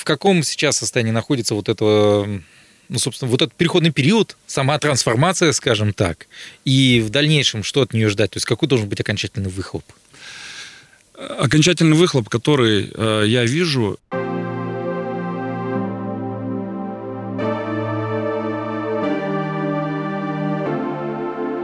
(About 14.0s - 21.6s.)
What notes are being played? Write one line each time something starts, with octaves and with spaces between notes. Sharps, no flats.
A#2 F3 C4 G4 C5
A2 G3 C4
A2 A3 D#4 A4 D5
D#3 G3 D4 G4 D5
D3 A3 C4 F4 A4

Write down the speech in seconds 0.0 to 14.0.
каком сейчас состоянии находится вот это, ну, собственно, вот этот переходный период, сама трансформация, скажем так, и в дальнейшем что от нее ждать? То есть какой должен быть окончательный выхлоп? Окончательный выхлоп, который э, я вижу,